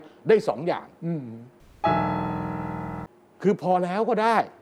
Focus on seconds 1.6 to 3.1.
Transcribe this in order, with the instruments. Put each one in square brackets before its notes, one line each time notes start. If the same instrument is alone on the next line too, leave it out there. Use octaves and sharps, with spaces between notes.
[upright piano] E1 B1 E5 G#5